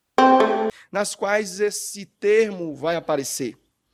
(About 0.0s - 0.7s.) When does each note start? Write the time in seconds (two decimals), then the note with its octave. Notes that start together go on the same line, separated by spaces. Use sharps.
0.18 C4
0.40 A3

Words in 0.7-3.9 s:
nas quais esse termo vai aparecer.